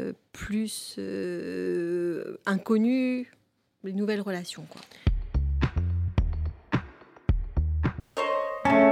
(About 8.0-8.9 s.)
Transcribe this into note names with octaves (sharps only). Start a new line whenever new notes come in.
C5 C#5 D#5
C#3 A3 C#4 A5